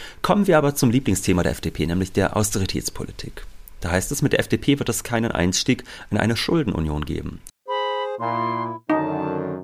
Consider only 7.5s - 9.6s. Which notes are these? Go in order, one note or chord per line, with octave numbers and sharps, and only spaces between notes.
G#4 C5 B5
A#2 E4 C6
F#2 D3 D#3 D#4 A5